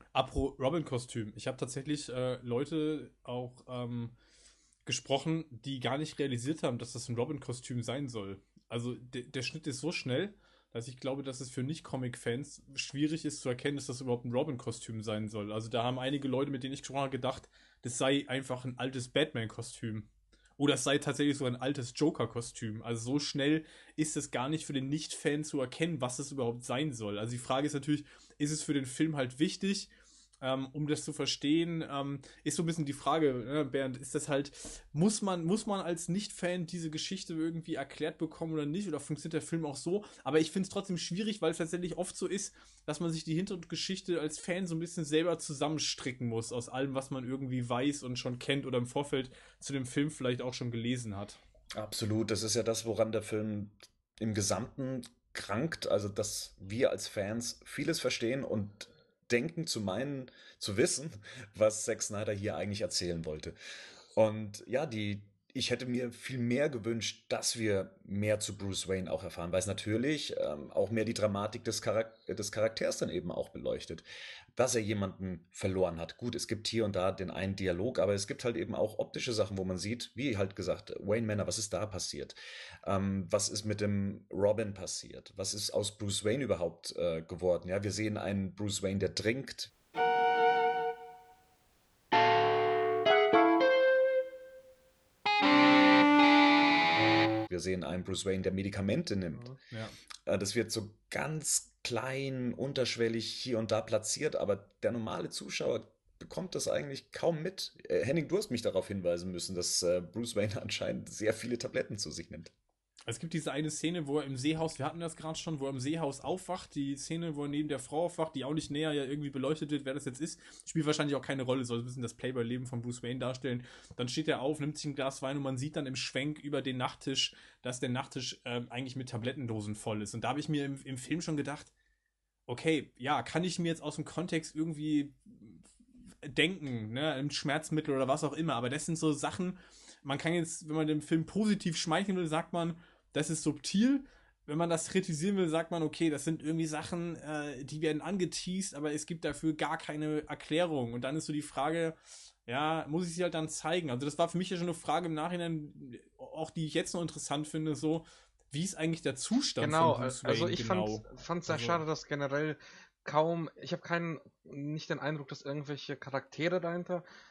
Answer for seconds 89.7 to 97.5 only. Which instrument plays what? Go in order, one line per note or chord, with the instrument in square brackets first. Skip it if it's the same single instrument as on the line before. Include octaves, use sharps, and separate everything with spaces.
[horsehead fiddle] A#4 F#5
[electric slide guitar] F#4 A4 F5 [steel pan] A5
[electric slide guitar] G#4 [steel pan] E5 F#5
[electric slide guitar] E4 [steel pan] A4 F5 C#6
[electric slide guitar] C5
[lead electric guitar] G#4
[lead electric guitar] G3 C4 [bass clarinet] D4
[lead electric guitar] E4 G#4
[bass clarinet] A2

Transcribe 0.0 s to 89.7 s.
Apro Robin-Kostüm. Ich habe tatsächlich äh, Leute auch ähm, gesprochen, die gar nicht realisiert haben, dass das ein Robin-Kostüm sein soll. Also de der Schnitt ist so schnell, dass ich glaube, dass es für Nicht-Comic-Fans schwierig ist zu erkennen, dass das überhaupt ein Robin-Kostüm sein soll. Also da haben einige Leute, mit denen ich gesprochen habe, gedacht, das sei einfach ein altes Batman-Kostüm. Oder es sei tatsächlich so ein altes Joker-Kostüm. Also so schnell ist es gar nicht für den Nicht-Fan zu erkennen, was es überhaupt sein soll. Also die Frage ist natürlich, ist es für den Film halt wichtig, ähm, um das zu verstehen, ähm, ist so ein bisschen die Frage, ne, Bernd, ist das halt, muss man, muss man als Nicht-Fan diese Geschichte irgendwie erklärt bekommen oder nicht? Oder funktioniert der Film auch so? Aber ich finde es trotzdem schwierig, weil es tatsächlich oft so ist, dass man sich die Hintergrundgeschichte als Fan so ein bisschen selber zusammenstricken muss aus allem, was man irgendwie weiß und schon kennt oder im Vorfeld zu dem Film vielleicht auch schon gelesen hat. Absolut, das ist ja das, woran der Film im Gesamten krankt, also dass wir als Fans vieles verstehen und denken zu meinen, zu wissen, was Zack Snyder hier eigentlich erzählen wollte. Und ja, die, ich hätte mir viel mehr gewünscht, dass wir mehr zu Bruce Wayne auch erfahren, weil es natürlich ähm, auch mehr die Dramatik des, Charak des Charakters dann eben auch beleuchtet. Dass er jemanden verloren hat. Gut, es gibt hier und da den einen Dialog, aber es gibt halt eben auch optische Sachen, wo man sieht, wie halt gesagt, Wayne Manor, was ist da passiert? Ähm, was ist mit dem Robin passiert? Was ist aus Bruce Wayne überhaupt äh, geworden? Ja, wir sehen einen Bruce Wayne, der trinkt.